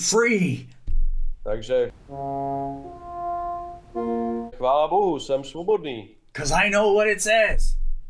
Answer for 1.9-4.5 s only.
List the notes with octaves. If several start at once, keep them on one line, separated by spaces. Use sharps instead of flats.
C#3
F4
A#3 F4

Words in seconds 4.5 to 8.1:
chvála Bohu, jsem svobodný, I know what it says.